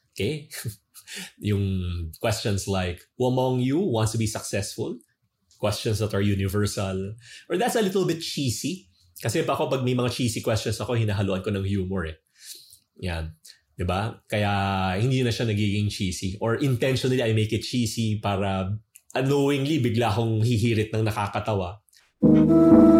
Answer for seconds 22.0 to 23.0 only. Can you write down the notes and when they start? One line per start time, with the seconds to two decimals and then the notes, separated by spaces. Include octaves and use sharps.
22.22 D#2 D#3 G#3 B3 D#4
22.47 E4
22.71 D#2 D#3 G#3 B3